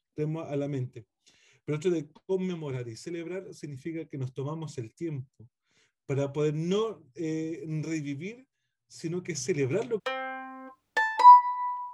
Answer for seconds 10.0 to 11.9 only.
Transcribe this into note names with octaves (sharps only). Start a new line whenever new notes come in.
C4
A5
B5